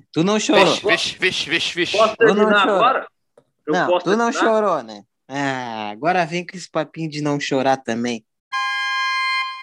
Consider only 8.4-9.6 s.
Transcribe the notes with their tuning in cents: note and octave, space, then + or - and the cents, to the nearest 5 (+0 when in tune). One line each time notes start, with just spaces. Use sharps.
G#5 -40 C6 +0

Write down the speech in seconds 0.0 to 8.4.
Tu não chorou. Vixe, vixe, vixe, vixe, vixe. Posso não terminar agora? Eu não, posso tu não terminar? chorou, né? Ah, agora vem com esse papinho de não chorar também.